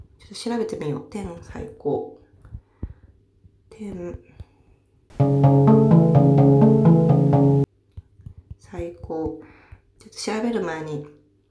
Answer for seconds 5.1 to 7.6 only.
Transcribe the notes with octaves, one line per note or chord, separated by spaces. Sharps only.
C#3
C#3
A3
E3
C#3
C#3
A3
E3
C#3
C#3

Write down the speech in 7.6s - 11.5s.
最高。ちょっと調べる前に、